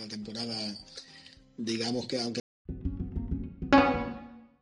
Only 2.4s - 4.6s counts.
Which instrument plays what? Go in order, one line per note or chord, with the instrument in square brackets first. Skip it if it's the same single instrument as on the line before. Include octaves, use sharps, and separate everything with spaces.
[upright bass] B3
C#4
B3
A#3
C#4
B3
C#4
B3
A#3